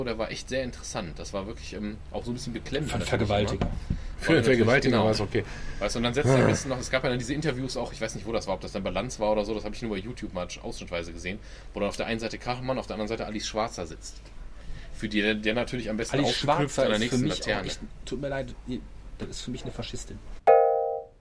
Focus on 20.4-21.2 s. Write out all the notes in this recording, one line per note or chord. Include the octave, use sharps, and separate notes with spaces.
A#4 C5 D#5 F5 G5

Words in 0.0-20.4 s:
Der war echt sehr interessant. Das war wirklich ähm, auch so ein bisschen beklemmend. Ver natürlich Vergewaltiger. Für natürlich, Vergewaltiger genau. war es okay. Weißt du, und dann setzt er am besten noch, es gab ja dann diese Interviews auch, ich weiß nicht, wo das war, ob das dann Balance war oder so, das habe ich nur bei YouTube mal ausschnittweise gesehen, wo dann auf der einen Seite Kachelmann, auf der anderen Seite Alice Schwarzer sitzt. Für die der, natürlich am besten Alice aufgeknüpft Schwarzer an der für nächsten Laterne. echt, tut mir leid, das ist für mich eine Faschistin.